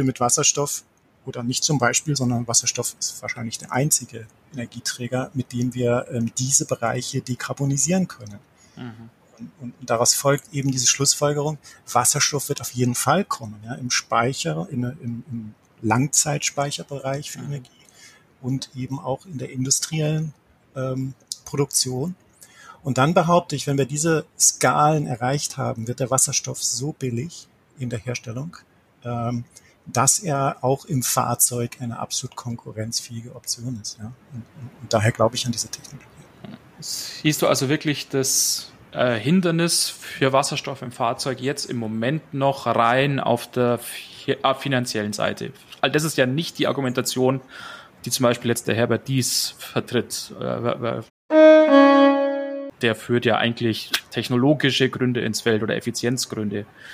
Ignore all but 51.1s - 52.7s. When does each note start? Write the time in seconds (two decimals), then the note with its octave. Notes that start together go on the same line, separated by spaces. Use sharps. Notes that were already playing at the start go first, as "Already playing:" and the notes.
51.32 D#4
51.71 C#4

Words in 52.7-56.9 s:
der führt ja eigentlich technologische Gründe ins Feld oder Effizienzgründe.